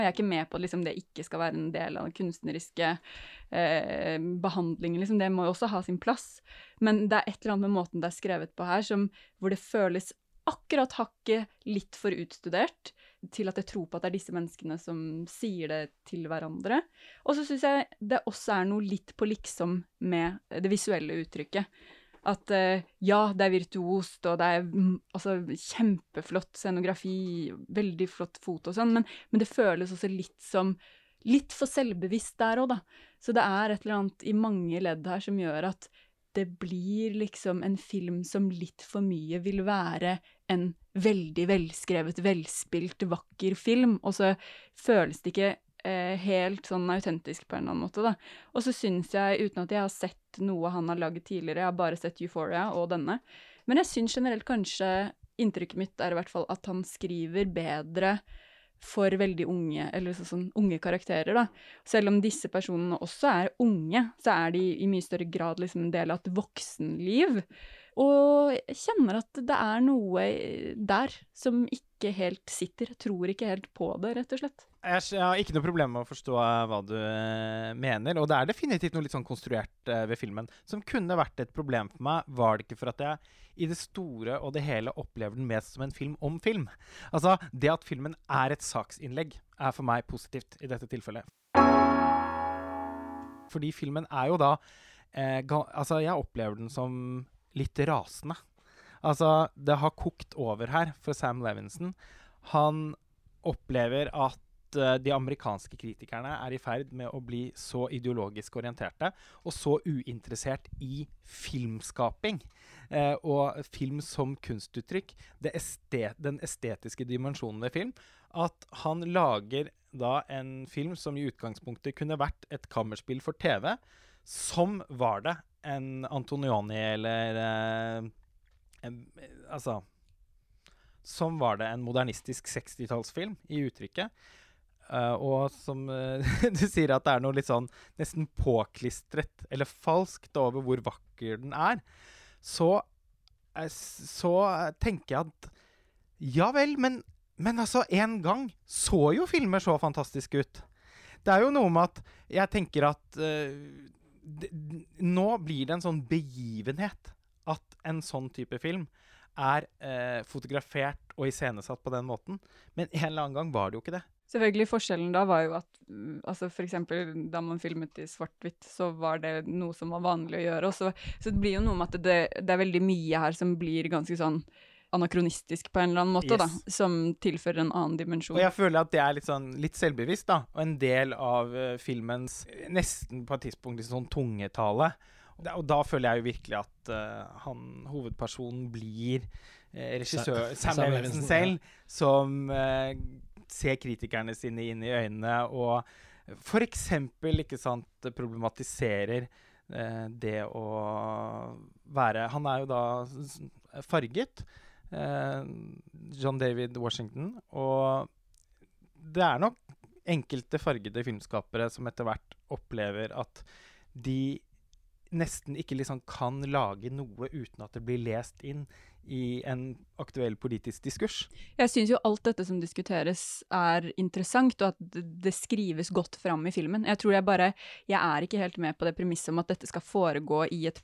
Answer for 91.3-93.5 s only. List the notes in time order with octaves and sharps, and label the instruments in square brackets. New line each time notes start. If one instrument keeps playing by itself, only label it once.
[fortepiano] E2 C#4 F#4 G#5 C#6 E6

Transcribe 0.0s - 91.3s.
Jeg er ikke med på at liksom, det ikke skal være en del av den kunstneriske eh, behandlingen. Liksom. Det må jo også ha sin plass. Men det er et eller annet med måten det er skrevet på her, som, hvor det føles akkurat hakket litt for utstudert til at jeg tror på at det er disse menneskene som sier det til hverandre. Og så syns jeg det også er noe litt på liksom med det visuelle uttrykket. At uh, ja, det er virtuost, og det er mm, altså, kjempeflott scenografi, veldig flott foto og sånn, men, men, det føles også litt som Litt for selvbevisst der òg, da. Så det er et eller annet i mange ledd her som gjør at det blir liksom en film som litt for mye vil være en veldig velskrevet, velspilt, vakker film, og så føles det ikke eh, helt sånn autentisk på en eller annen måte, da. Og så syns jeg, uten at jeg har sett noe han har laget tidligere, jeg har bare sett Euphoria og denne, men jeg syns generelt kanskje inntrykket mitt er i hvert fall at han skriver bedre for veldig unge, eller så, sånn unge karakterer, da. Selv om disse personene også er unge, så er de i mye større grad liksom en del av et voksenliv. Og jeg kjenner at det er noe der som ikke helt sitter. Jeg tror ikke helt på det, rett og slett. Jeg har ikke noe problem med å forstå eh, hva du eh, mener, og det er definitivt noe litt sånn konstruert eh, ved filmen som kunne vært et problem for meg, var det ikke for at jeg i det store og det hele opplever den mest som en film om film. Altså, det at filmen er et saksinnlegg, er for meg positivt i dette tilfellet.